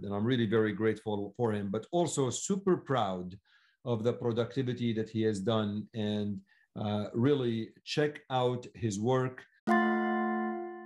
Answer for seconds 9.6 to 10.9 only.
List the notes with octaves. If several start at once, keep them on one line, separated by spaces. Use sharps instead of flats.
A3 F4 F5 F#5 C6 A6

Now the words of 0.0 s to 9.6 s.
And I'm really very grateful for him, but also super proud of the productivity that he has done. And uh, really check out his work,